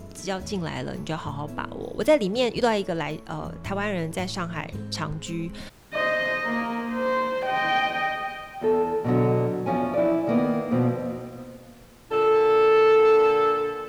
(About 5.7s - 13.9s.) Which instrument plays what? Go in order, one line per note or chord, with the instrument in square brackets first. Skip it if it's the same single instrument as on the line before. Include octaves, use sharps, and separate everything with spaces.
[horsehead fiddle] C5 D#5
A#3 A#4
C5
D#5 G5
[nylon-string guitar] E2 A4
B2 D3 F#3
E2 F3 C#4 G#5
E4 D5
D#3 A#3 B3
F2 B2 C4
[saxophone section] A#2 D3 A4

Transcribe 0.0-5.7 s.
只要进来了，你就要好好把握。我在里面遇到一个来呃台湾人，在上海长居，